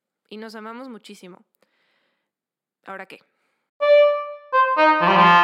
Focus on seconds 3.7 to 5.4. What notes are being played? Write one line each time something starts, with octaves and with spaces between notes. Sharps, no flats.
D5
C5
D#4
F3
G3
F3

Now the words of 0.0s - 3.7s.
y nos amamos muchísimo. ¿Ahora qué?